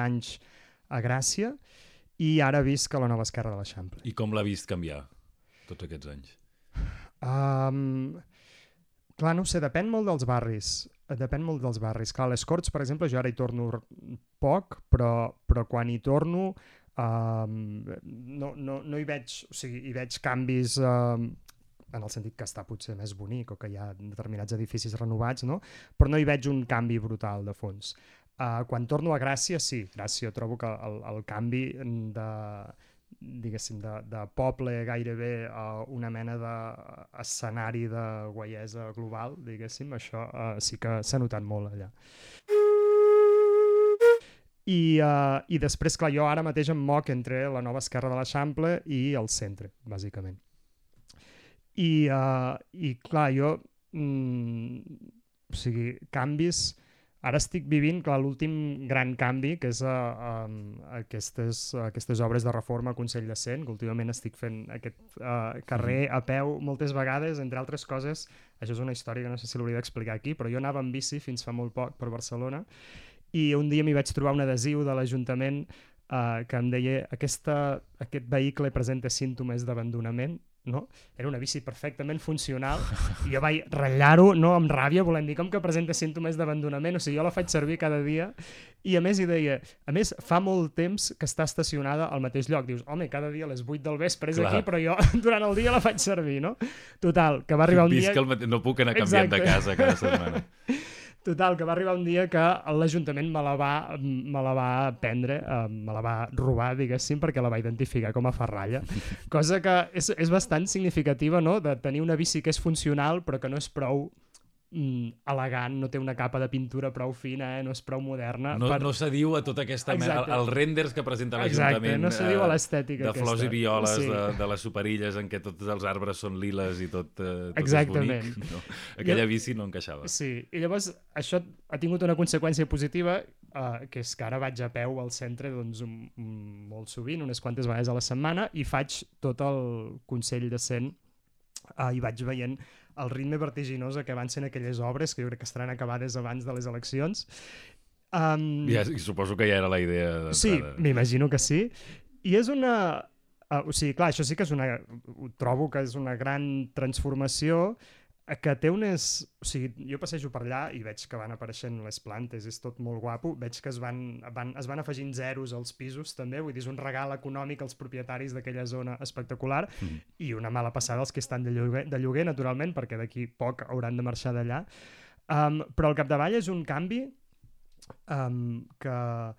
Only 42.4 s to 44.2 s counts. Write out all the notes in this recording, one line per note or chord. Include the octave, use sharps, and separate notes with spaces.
G#4
A#4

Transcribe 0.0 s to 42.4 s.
anys a Gràcia i ara visc a la nova esquerra de l'Eixample. I com l'ha vist canviar tots aquests anys? Um, clar, no sé, depèn molt dels barris. Depèn molt dels barris. Clar, les Corts, per exemple, jo ara hi torno poc, però, però quan hi torno um, no, no, no hi veig, o sigui, hi veig canvis um, en el sentit que està potser més bonic o que hi ha determinats edificis renovats, no? però no hi veig un canvi brutal de fons. Uh, quan torno a Gràcia, sí, Gràcia trobo que el, el canvi de, diguéssim, de, de poble gairebé a una mena d'escenari de guaiesa global, diguéssim, això uh, sí que s'ha notat molt allà.